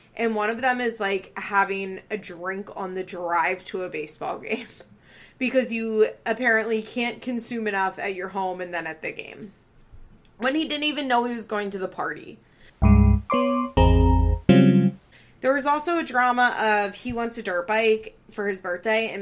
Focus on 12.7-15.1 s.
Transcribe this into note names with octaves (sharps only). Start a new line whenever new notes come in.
C2 G2 G#3
B3 C#5 C6 D6
G#1 E2 C4 G#4 A#5
C#3 F#3 G3 C4 C#4 F4